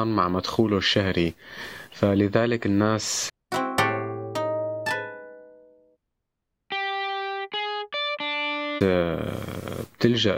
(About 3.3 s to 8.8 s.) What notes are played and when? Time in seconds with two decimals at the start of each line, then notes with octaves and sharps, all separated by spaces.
3.52 C4 E4 F#4
3.78 A2 G4 A4 C#5 F#5 C6
4.35 D#4
4.86 B4 G#5 A5
6.72 G4
7.54 G#4
7.94 D5
8.20 D4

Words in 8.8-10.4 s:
آه، بتلجأ